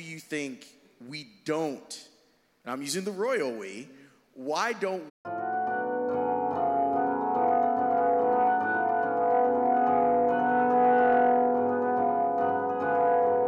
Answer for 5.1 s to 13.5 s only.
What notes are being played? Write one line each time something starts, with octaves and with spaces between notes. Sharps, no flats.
A2 F3 F4
F#4
D4
B2 F#3 D4
F#2 D3 F#3 C#4
F#2 C#3 F3 A3
B2 F#3 B3
C#4
A3
A2 F3 B3
B3
A3
F#2 C#3 F3 B3
C#4
B3
A2 F#3 A3
B3
D4
A2 F#3 D4
F4
D4
A2 F3 C#4
B3
B3
F#2 C#3 F#3 D4
F4
F#4
G#4
F#2 D3 F3 A4
B2 F#3 B4
A4
B4
A4
B2 F#3 G#4
F#4
F4
B2 F#3
G#2 F#3 D4
B3
B3
F#2 C#3 F3
G#2 F#3 B3
B3
B3
G#4
F#2 D3 F3 B4
C#5
G#2 F#3